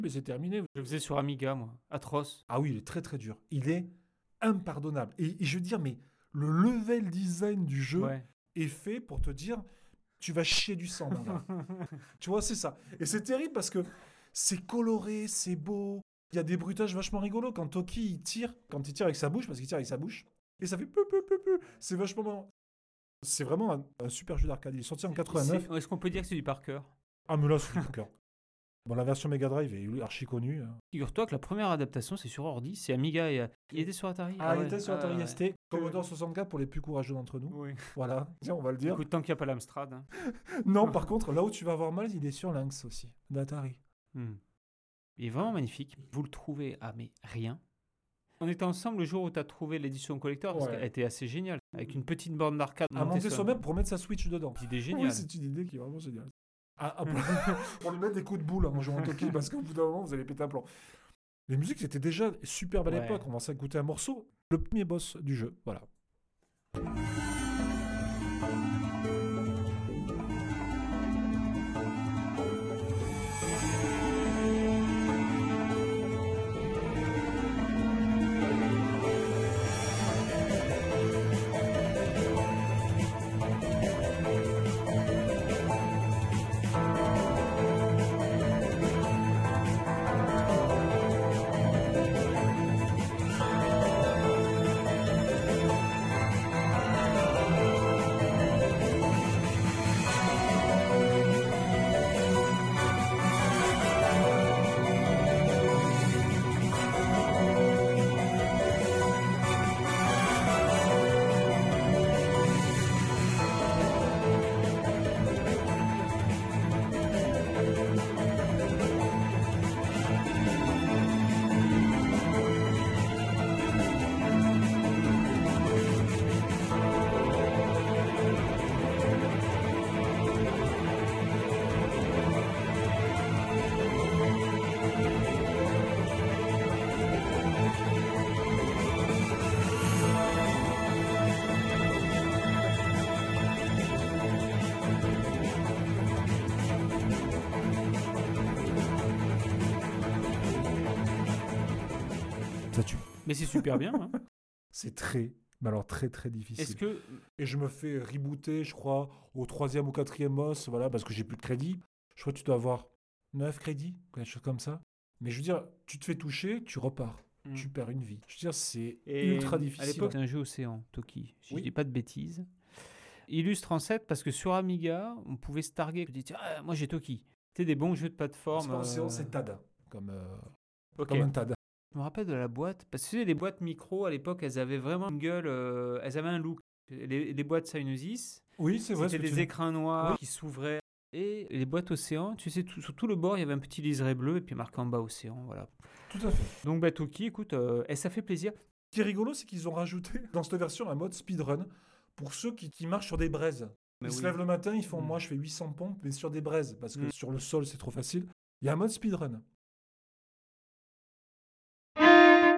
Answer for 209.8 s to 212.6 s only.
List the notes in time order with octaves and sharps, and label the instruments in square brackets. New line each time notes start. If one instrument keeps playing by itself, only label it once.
[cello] D#4 F4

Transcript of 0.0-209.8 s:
mais c'est terminé. Je le faisais sur Amiga, moi. Atroce. Ah oui, il est très très dur. Il est impardonnable. Et, et je veux dire, mais le level design du jeu Ouais. est fait pour te dire tu vas chier du sang, mon gars. tu vois, c'est ça. Et c'est terrible parce que c'est coloré, c'est beau. Il y a des bruitages vachement rigolos quand Toki il tire, quand il tire avec sa bouche, parce qu'il tire avec sa bouche, et ça fait peu peu peu peu. C'est vachement marrant. C'est vraiment un, un super jeu d'arcade. Il est sorti en 89. C'est- Est-ce qu'on peut dire que c'est du par cœur? Ah, mais là, c'est du cœur. Bon, la version Mega Drive est archi connue. hein. Figure-toi que la première adaptation, c'est sur ordi, c'est Amiga et. Il était sur Atari Ah, il ouais. était sur Atari Ah, ouais. ST. Commodore 64 pour les plus courageux d'entre nous. Oui. Voilà, tiens, on va le dire. Écoute, tant qu'il n'y a pas l'Amstrad. hein. Non, par contre, là où tu vas avoir mal, il est sur Lynx aussi, d'Atari. Hmm. Il est vraiment magnifique. Vous le trouvez à mais rien. On était ensemble le jour où tu as trouvé l'édition collector, parce Ouais. qu'elle était assez géniale. Avec une petite borne d'arcade. À monter sur- soi-même pour mettre sa Switch dedans. Idée géniale. Oui, c'est une idée qui est vraiment géniale. Ah, ah, pour, pour lui mettre des coups de boule en jouant au Toki, parce qu'au bout d'un moment, vous allez péter un plomb. Les musiques étaient déjà superbes à Ouais. l'époque. On va s'écouter un morceau. Le premier boss du jeu, voilà. Super bien. hein. C'est très, Mais alors très très difficile. Est-ce que Et je me fais rebooter, je crois, au troisième ou quatrième boss, voilà, parce que j'ai plus de crédit. Je crois que tu dois avoir 9 crédits, quelque chose comme ça. Mais je veux dire, tu te fais toucher, tu repars. Hmm. Tu perds une vie. Je veux dire, c'est ultra À difficile. l'époque, c'était un jeu Océan, Toki, si Oui. je dis pas de bêtises. Illustre en 7 parce que sur Amiga, on pouvait se targuer. Dis, ah, moi j'ai Toki. C'était des bons jeux de plateforme. séance, euh, c'est TAD. Comme, euh, comme un TAD. Je me rappelle de la boîte. Parce que tu sais, les boîtes micro, à l'époque, elles avaient vraiment une gueule. euh, elles avaient un look. Les, les boîtes Synosis, Oui, c'est vrai. ce c'était des écrans noirs Oui. qui s'ouvraient. Et les boîtes Océan, tu sais, tout- sur tout le bord, il y avait un petit liseré bleu et puis marqué en bas Océan. Voilà. Tout à fait. Donc, bah, Toki, écoute, euh, et ça fait plaisir. Ce qui est rigolo, c'est qu'ils ont rajouté dans cette version un mode speedrun pour ceux qui, qui marchent sur des braises. Mais ils se lèvent le matin, ils font Mm. moi je fais 800 pompes, mais sur des braises, parce que Mm. sur le sol c'est trop facile. Il y a un mode speedrun.